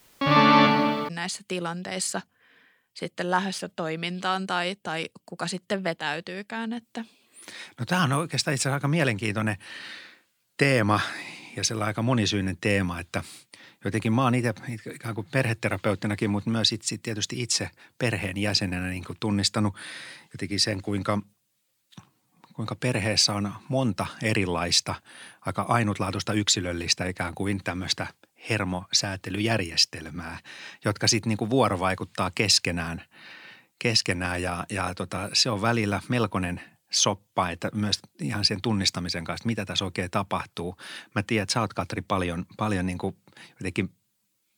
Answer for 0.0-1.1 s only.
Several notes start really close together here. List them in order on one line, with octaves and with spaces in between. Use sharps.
C#4 D3 D4 A3